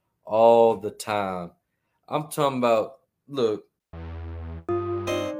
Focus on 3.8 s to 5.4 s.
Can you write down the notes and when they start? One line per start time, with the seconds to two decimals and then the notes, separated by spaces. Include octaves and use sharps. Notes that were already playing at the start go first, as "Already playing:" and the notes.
3.93 E2
4.69 G2 F4 D#6
5.07 C4 D#4 C5 D5 D#5 C6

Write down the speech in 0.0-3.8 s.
all the time. I'm talking about look,